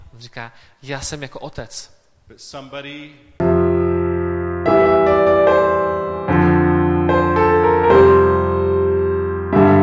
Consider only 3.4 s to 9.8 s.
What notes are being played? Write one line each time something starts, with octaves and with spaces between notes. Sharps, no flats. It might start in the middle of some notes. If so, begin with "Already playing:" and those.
Already playing: F2 C3 F3 E5
E2 E3 G3 E5
E5
D5
D5
C5
F2 D3 F3
C5
A4
A#4
A#4
F2 C3 G3 C5
G2 D3 G3 E5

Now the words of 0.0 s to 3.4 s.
On říká, já jsem jako otec. but somebody